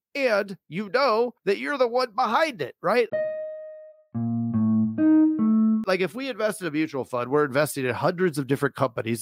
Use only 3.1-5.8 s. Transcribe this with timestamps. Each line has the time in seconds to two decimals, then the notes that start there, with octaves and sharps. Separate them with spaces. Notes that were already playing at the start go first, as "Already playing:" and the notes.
3.13 D#5
4.15 A#2
4.54 A2
4.98 D#4
5.39 A3